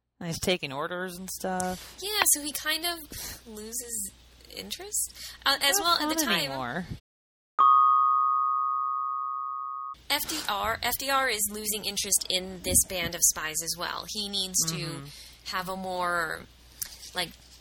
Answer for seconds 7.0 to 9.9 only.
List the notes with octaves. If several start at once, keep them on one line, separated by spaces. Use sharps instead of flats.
C#6 D#6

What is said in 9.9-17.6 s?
FDR FDR is losing interest in this band of spies as well. He needs Mm-hmm. to have a more like